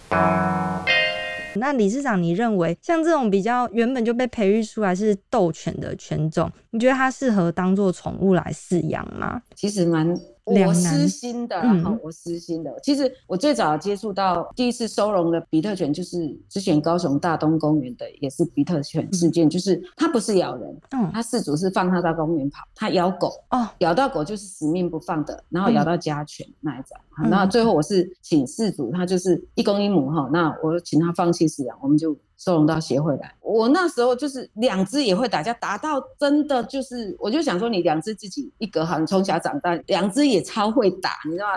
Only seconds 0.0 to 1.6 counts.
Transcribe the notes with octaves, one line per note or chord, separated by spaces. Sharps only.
F#2 E3
C5 D#5 F5